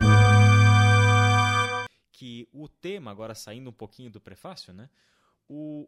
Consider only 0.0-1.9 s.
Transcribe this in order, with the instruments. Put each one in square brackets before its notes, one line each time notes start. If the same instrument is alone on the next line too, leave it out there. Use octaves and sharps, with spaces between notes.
[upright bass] G#2 [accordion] B3 D6 G6